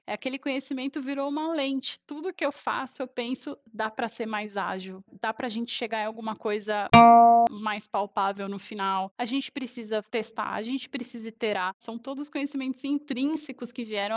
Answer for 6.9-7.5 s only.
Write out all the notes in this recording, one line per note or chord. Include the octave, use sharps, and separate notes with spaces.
A#3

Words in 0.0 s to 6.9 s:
É aquele conhecimento virou uma lente. Tudo que eu faço, eu penso, dá para ser mais ágil, dá para a gente chegar em alguma coisa